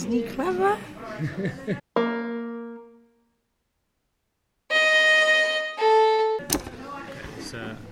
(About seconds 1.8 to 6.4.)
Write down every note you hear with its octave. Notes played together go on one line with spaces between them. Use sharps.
A#3
D#5
A4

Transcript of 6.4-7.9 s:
So uh,